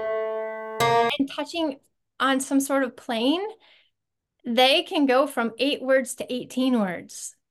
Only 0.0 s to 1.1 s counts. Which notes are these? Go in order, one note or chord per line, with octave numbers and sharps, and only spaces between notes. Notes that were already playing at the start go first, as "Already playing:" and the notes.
Already playing: A3
A#3